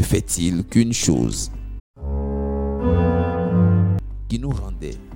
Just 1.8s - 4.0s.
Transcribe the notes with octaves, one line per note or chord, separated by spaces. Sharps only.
C#2
F2 B3
G2 F3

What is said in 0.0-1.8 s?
fait-il qu'une chose